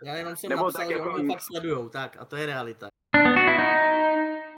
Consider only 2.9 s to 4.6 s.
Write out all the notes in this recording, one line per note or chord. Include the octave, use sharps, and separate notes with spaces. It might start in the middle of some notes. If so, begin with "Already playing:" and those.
D4
B3
F#4
E4
D#4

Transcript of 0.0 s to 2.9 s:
já jenom jsem nebo napsal, tak jako... fakt sledujou, tak a to je realita.